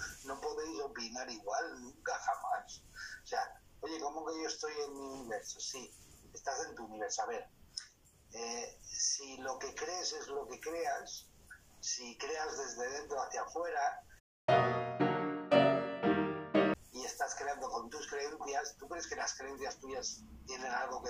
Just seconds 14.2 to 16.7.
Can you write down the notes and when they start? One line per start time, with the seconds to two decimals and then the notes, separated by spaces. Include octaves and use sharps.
14.48 B2 F#3 A#3 D#5 F5
15.00 D3 F#3 A#3
15.51 C#3 F#3 A#3 D5 E5
16.03 D#3 G3 A#3
16.54 D#3 G3 A#3 C#5 D#5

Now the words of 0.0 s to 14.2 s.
no podéis opinar igual, nunca, jamás. O sea, oye, ¿cómo que yo estoy en mi universo? Sí, estás en tu universo. A ver, eh, si lo que crees es lo que creas, si creas desde dentro hacia afuera